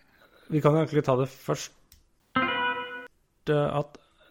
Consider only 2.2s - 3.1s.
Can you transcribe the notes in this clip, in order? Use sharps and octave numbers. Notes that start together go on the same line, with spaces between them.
C4
F4
B4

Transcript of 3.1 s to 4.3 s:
eh, at